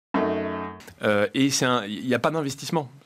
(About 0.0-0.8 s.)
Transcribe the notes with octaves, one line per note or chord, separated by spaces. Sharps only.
F#2 A3 D#4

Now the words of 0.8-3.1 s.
et il n'y a pas d'investissement.